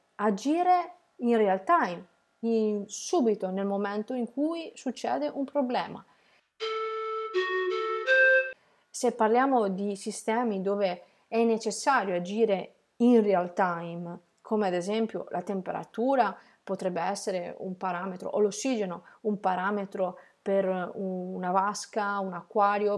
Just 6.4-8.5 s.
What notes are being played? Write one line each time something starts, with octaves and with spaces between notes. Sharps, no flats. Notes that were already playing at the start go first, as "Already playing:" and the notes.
A4
F#4
A4
C5